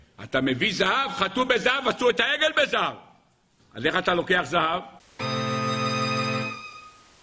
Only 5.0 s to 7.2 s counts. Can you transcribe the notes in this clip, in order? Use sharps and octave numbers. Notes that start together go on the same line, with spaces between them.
A2 C3 D#6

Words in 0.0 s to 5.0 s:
אתה מביא זהב, חטאו בזהב, עשו את העגל בזהב. אז איך אתה לוקח זהב?